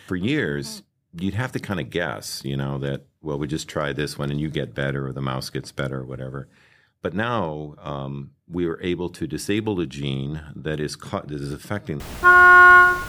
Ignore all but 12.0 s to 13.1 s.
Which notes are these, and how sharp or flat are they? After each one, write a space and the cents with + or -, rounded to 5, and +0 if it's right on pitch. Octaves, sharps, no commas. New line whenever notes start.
F#4 -45